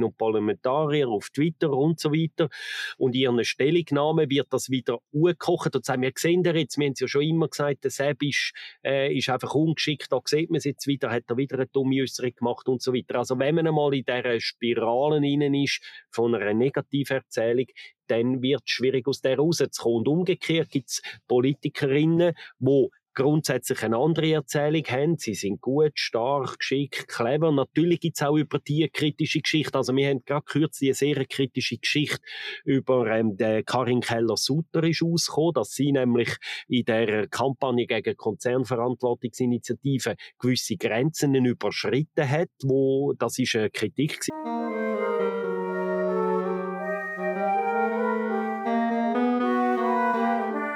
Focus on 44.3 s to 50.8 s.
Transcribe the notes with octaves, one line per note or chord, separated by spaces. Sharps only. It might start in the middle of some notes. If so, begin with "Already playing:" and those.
Already playing: D#4
A#3
C5
A3
G#3 A#4
G3
A#4
F#3
D#5
A4
G4
D#5
F#3 G5
G3
G#3 A#4
A3
A3 B4
G4
A#3 D#5
A#3
G#4
B3
B3 F#4
A#3 B4
A#3 G4
A3
D4